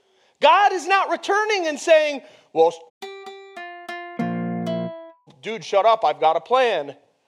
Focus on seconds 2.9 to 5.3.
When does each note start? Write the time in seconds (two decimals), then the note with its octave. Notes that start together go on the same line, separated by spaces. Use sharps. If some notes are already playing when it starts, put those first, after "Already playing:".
3.02 G4
3.26 G4
3.57 F4
3.89 F4
4.19 A#2 F3 A#3 F4
4.66 E4